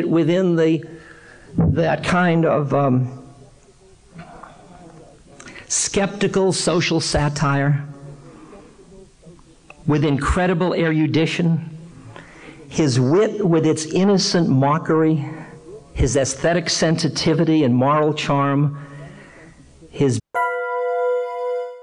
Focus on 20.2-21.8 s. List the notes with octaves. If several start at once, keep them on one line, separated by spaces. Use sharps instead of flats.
B4 F5 B5